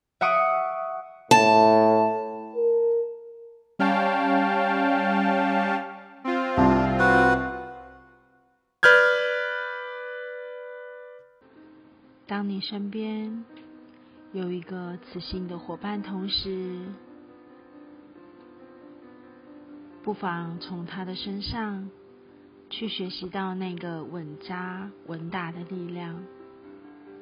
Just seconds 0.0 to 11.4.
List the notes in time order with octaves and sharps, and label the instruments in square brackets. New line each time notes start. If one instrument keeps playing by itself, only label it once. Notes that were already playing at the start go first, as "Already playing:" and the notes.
[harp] E5 F#5 C#6 D#6 D7 D#7
[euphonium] A2 [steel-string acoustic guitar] A5
[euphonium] A#4
[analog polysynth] G3 C#4 F5 G5 A5
[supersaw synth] C4 F4
[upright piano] C2 [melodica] D4
[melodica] F#4 B4 F#5
[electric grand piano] B4 D5 F6 G6 G#6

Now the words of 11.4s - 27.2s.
当你身边有一个磁性的伙伴，同时，不妨从他的身上去学习到那个稳扎稳打的力量。